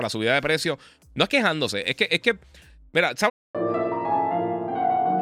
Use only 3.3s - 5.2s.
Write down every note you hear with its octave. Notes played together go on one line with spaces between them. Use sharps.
A2 F3 A#3 D5
E5
A#5
G#5
A5
A2 F3 A#3 F5
G5
F#5
F5
F#5
D#3 F#3 A#3 F#5